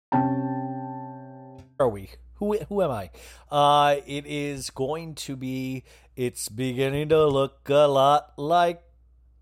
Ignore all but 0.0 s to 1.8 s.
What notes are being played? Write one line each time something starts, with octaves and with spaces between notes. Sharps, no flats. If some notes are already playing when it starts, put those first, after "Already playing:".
C3 C#4 G5 A5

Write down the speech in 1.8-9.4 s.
are we? Who, who am I? Uh, it is going to be, it's beginning to look a lot like